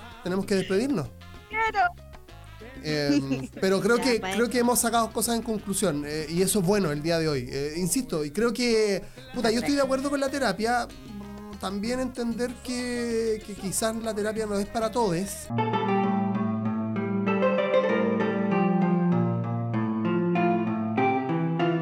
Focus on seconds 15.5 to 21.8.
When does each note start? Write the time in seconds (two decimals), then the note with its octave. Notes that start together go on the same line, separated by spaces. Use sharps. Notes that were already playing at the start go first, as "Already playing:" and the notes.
Already playing: A#2
15.58 A4
15.73 G3 A4
15.88 G4
16.03 A2
16.35 A2
16.65 A2
16.96 G3
17.27 G3 A4
17.42 C5
17.58 G3 D5
17.74 C5
17.83 A4
17.89 A2 A#4
18.20 G3 A4
18.51 F3 G4
18.82 F3
19.12 A#2
19.44 A#2
19.74 A2
20.05 F3
20.35 A2 F4
20.67 A2
20.97 C3 G4
21.29 E3
21.59 E3 F4